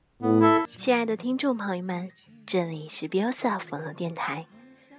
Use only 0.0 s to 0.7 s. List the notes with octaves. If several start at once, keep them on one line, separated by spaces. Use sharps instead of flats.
A2 B3
E4 A4 E5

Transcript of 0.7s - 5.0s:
亲爱的听众朋友们，这里是 Biosa 网络电台，